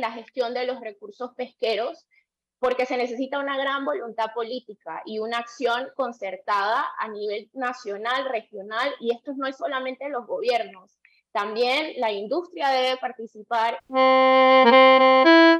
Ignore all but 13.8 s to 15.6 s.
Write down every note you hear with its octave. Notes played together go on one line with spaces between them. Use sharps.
C4
A#3
C4
C4
E4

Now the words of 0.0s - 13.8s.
la gestión de los recursos pesqueros, porque se necesita una gran voluntad política y una acción concertada a nivel nacional, regional, y esto no es solamente los gobiernos, también la industria debe participar